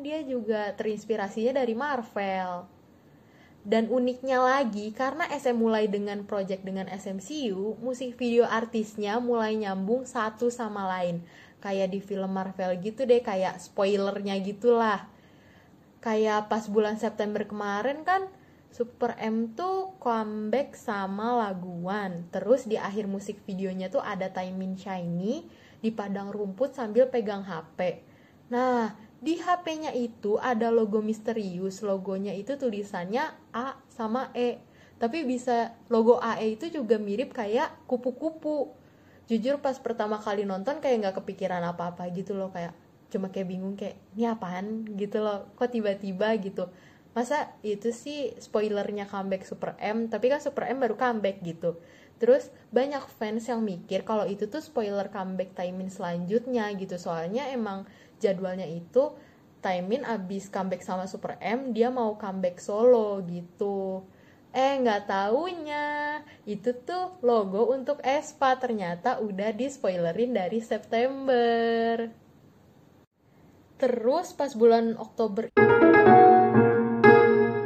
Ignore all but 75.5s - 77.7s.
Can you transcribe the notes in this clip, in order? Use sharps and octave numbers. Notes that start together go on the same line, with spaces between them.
A#2 A#3 G#4
A#4
E4
G#4
A#2 A#3 F#4
A#2 A#3
A#2 A#3 G#4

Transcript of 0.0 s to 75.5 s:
dia juga terinspirasinya dari Marvel. Dan uniknya lagi karena SM mulai dengan project dengan SMCU musik video artisnya mulai nyambung satu sama lain. Kayak di film Marvel gitu deh kayak spoilernya gitulah kayak pas bulan September kemarin kan Super M tuh comeback sama laguan terus di akhir musik videonya tuh ada Taimin Shiny di padang rumput sambil pegang HP. Nah, di HP-nya itu ada logo misterius. Logonya itu tulisannya A sama E. Tapi bisa logo AE itu juga mirip kayak kupu-kupu. Jujur pas pertama kali nonton kayak nggak kepikiran apa-apa gitu loh kayak cuma kayak bingung kayak ini apaan gitu loh kok tiba-tiba gitu masa itu sih spoilernya comeback Super M tapi kan Super M baru comeback gitu Terus banyak fans yang mikir kalau itu tuh spoiler comeback Taimin selanjutnya gitu. Soalnya emang jadwalnya itu Taimin abis comeback sama Super M dia mau comeback solo gitu. Eh nggak taunya itu tuh logo untuk Espa ternyata udah di spoilerin dari September. Terus pas bulan Oktober